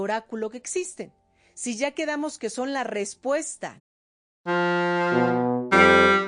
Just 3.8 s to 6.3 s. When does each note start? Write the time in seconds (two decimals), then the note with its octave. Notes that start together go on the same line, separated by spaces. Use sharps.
4.47 F3
5.12 B2
5.72 F2 G3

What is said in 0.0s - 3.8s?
oráculo que existen? si ya quedamos que son la respuesta,